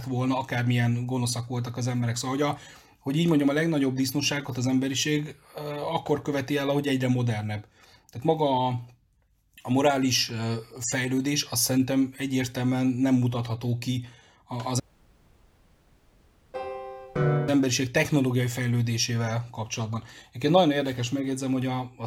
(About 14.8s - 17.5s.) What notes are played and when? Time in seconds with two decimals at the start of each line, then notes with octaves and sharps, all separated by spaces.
16.54 G4 C5
17.16 B2 D3 A#3 F#6